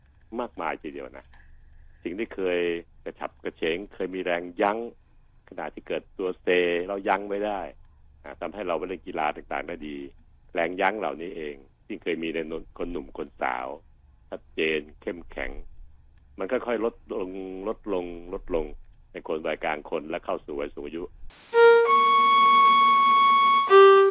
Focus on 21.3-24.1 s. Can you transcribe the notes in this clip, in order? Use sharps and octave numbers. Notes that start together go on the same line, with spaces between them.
A#4
C#6
G4